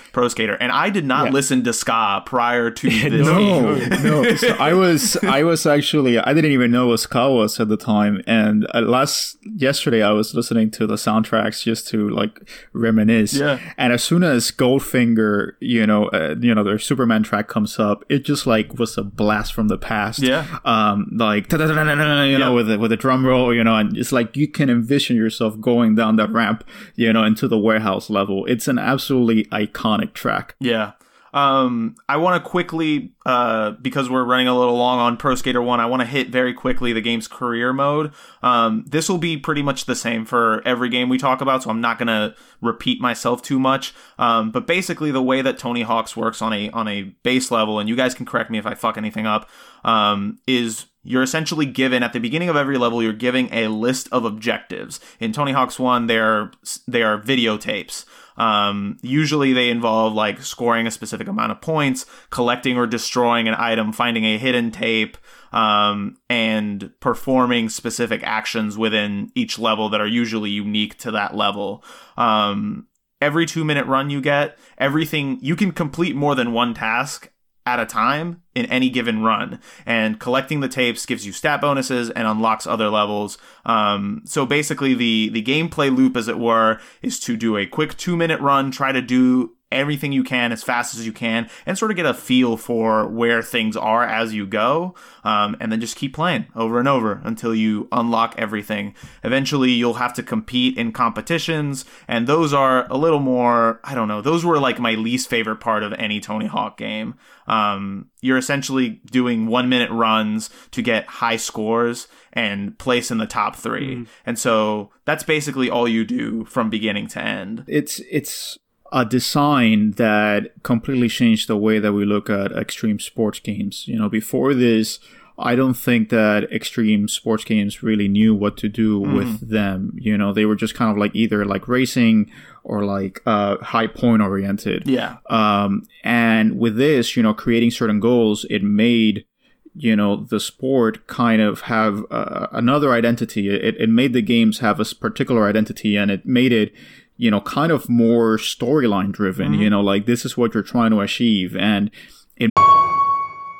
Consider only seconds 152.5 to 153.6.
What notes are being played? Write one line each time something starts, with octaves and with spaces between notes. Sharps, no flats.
C#6